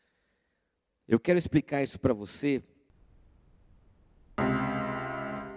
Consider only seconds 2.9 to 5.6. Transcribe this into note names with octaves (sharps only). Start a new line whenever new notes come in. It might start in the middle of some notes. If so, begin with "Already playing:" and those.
C#2 C3